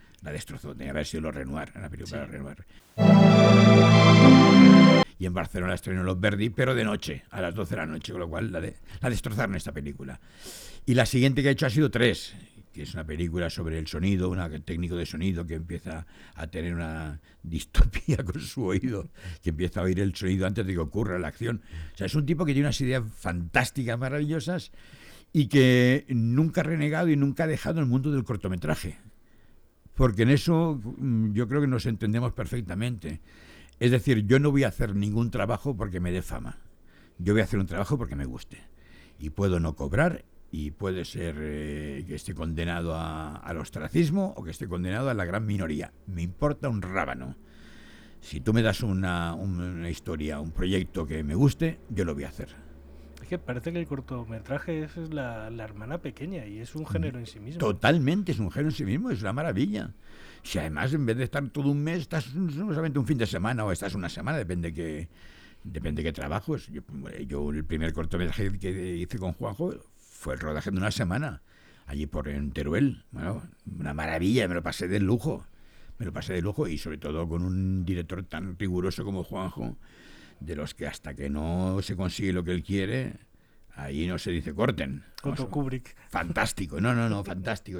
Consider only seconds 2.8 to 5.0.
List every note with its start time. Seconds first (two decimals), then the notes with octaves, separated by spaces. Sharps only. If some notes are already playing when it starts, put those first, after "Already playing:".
2.96 A2 E3 G3 E5
3.28 D6
3.58 D6
3.88 C6
4.20 E3 G3 C4